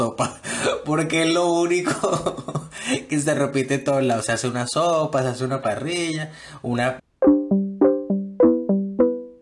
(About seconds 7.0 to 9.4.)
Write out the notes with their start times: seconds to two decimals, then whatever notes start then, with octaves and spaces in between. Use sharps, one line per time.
7.22 D4 G4 C5
7.51 G3
7.81 D4 G4 C5
8.10 G3
8.40 B3 E4 B4
8.69 G3
8.99 B3 E4 B4